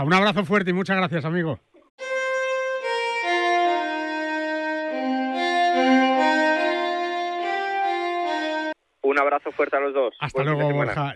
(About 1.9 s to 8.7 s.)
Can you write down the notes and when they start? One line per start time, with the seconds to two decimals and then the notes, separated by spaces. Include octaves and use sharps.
1.99 C5
2.82 A#4
3.24 F4
3.66 D#4
4.90 C4
5.33 F4
5.74 C4
6.16 D#4
6.58 F4
7.41 G4
7.83 F4
8.25 D#4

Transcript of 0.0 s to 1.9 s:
Un abrazo fuerte y muchas gracias, amigo.